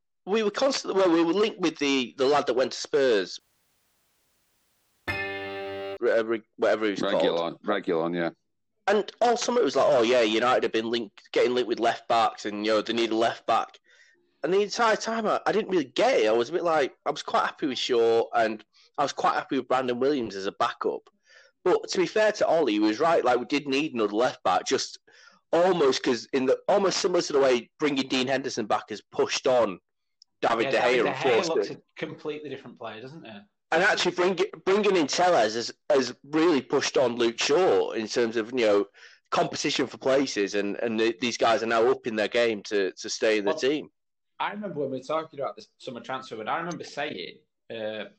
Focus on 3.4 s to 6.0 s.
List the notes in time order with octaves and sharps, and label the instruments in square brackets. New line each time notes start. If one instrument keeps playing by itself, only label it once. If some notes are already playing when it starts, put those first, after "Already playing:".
[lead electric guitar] D4 G4 [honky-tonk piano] A6 C7 D#7